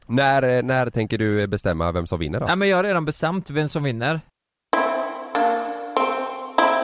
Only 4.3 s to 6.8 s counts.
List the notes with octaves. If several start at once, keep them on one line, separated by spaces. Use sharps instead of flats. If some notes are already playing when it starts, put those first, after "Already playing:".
C4 E4
A#3 D4
C4
C4 E4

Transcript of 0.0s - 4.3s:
När, eh, när tänker du bestämma vem som vinner då? Nej men jag har redan bestämt vem som vinner.